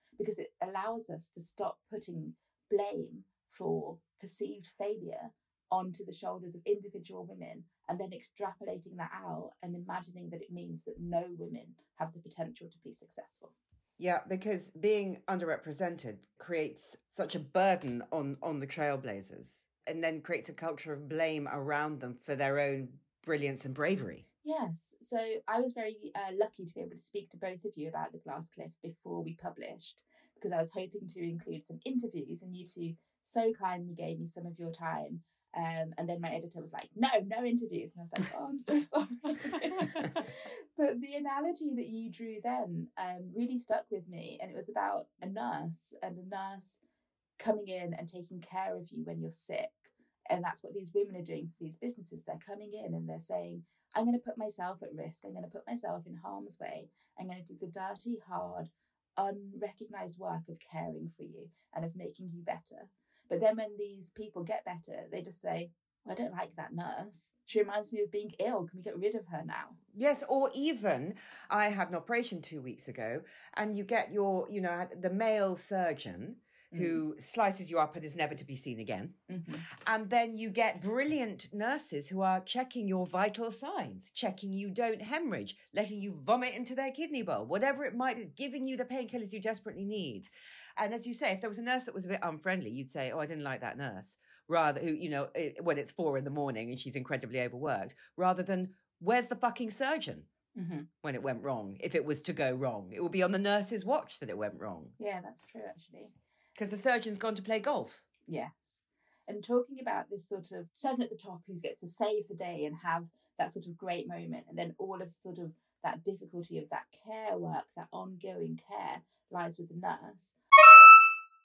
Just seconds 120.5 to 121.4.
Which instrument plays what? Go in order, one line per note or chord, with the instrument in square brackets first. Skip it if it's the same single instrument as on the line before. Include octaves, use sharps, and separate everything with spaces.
[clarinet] C#6
D#5
E6